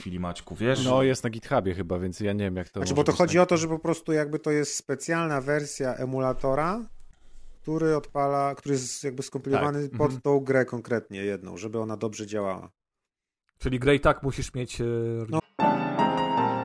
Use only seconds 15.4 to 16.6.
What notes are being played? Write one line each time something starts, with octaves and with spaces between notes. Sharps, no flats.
C#3 E3 G3 B3 D4 A5
E3 G#3 C4 A#5
A#5
A#2 G3 C4 A5